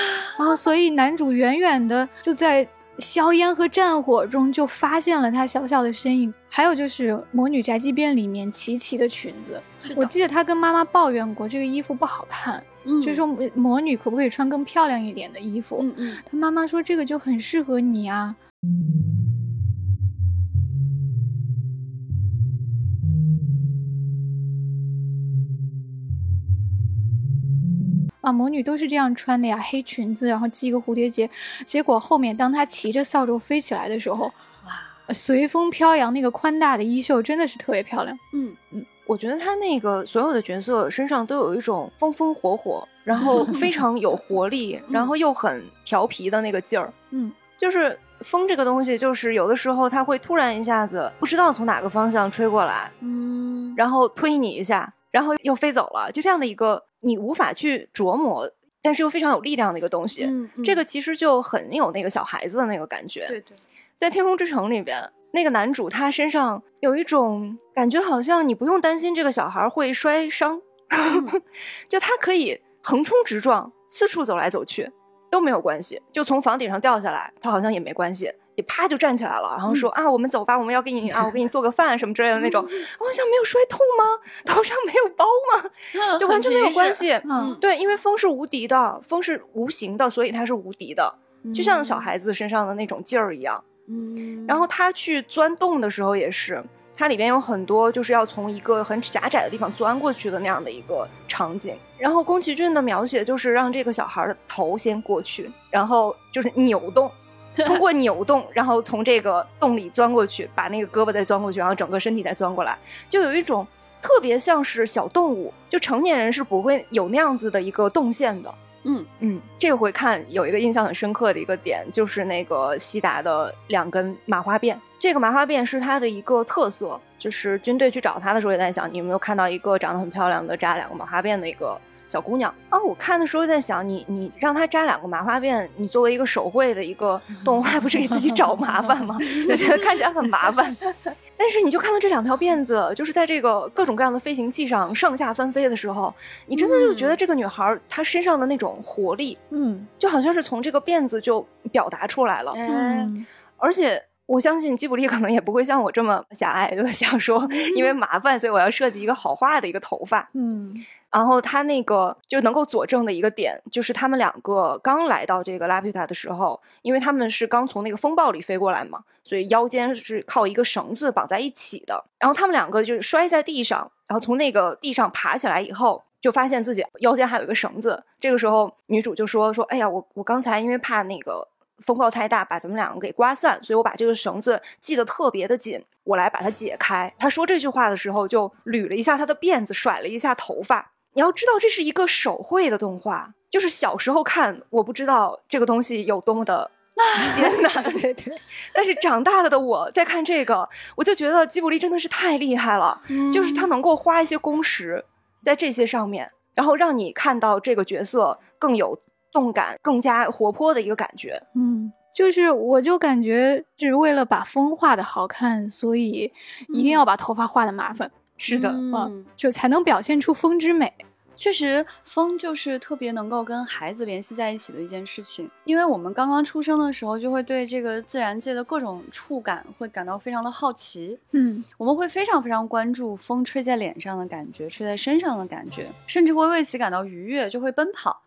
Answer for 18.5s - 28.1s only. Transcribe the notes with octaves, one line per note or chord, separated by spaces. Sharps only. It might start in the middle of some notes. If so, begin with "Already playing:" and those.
F3
D#3
G#2
A#2
F#2
G#2
F#2
F2
F#2
C3
C#3
A#2
C3
F#2
G#2
A#2
C3
A#2
F#2
D#3
D#3
C#3
C3
F2
F#2
G#2
F#2
A#2
G#2
A#2
C#3
C#3
F3
F#3
D#3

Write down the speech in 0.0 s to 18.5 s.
然后所以男主远远的就在硝烟和战火中就发现了他小小的身影。还有就是《魔女宅急便》里面琪琪的裙子，我记得他跟妈妈抱怨过这个衣服不好看。就说魔女可不可以穿更漂亮一点的衣服？嗯嗯，他妈妈说这个就很适合你啊